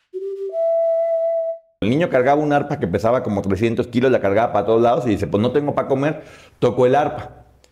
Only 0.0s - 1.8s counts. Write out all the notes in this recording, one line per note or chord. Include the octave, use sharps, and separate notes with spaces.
F#4
G4
G4
E5